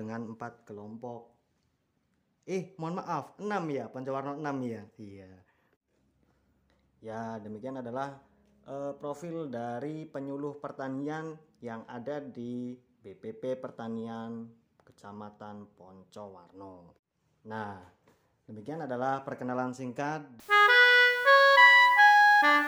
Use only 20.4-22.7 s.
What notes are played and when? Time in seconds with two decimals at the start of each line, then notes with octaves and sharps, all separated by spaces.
20.51 G#4
20.68 B4
21.26 C#5
21.57 B5
21.98 G#5
22.43 D4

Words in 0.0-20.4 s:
dengan empat kelompok. Eh, mohon maaf, 6 ya, Poncowarno 6 ya. Iya. Ya, demikian adalah uh, profil dari penyuluh pertanian yang ada di BPP Pertanian Kecamatan Poncowarno. Nah, demikian adalah perkenalan singkat